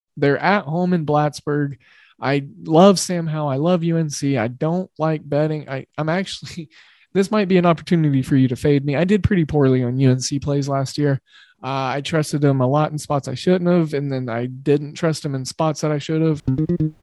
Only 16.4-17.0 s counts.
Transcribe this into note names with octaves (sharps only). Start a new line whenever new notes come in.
C3
D#3
F3
D#3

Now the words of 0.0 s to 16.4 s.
They're at home in Blacksburg. I love Sam Howell. I love UNC. I don't like betting. I, I'm actually, this might be an opportunity for you to fade me. I did pretty poorly on UNC plays last year. Uh, I trusted them a lot in spots I shouldn't have, and then I didn't trust them in spots that I should have.